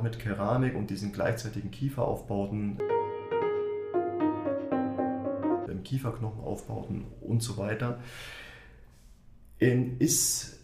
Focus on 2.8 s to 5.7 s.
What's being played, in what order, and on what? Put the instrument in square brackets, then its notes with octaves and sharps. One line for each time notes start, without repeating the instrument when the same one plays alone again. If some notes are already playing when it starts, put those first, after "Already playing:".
Already playing: [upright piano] G#4
A#4
A#4
G#4
F4
D#4
C#4
C4
C4
C#4
D#4
F4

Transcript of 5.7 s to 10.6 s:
ähm, Kieferknochenaufbauten und so weiter, ähm, ist